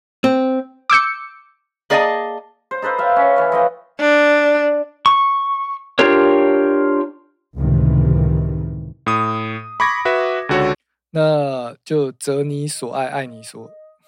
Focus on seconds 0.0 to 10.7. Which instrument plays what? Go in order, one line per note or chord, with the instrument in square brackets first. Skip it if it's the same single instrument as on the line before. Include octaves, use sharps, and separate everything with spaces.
[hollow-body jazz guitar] C4
[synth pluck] D6 E6 G6 C#7
[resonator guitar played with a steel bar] A#3 G#4 D5 D#5 G5 A5
[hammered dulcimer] C5
D#4 A4 B4 C5
E5 F5 G5
C#4
E3 C#5
F3 D#5 G5
[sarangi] D4
[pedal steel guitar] C#6
D4 F4 G4 A#4 C#5
[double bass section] C#2 F#2 A2 C3 D#3 E3
[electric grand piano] A2 D#6
B5 C#6 D6 G#6 A#6
F#4 B4 E5
C#2 D3 F#4 A4 C#5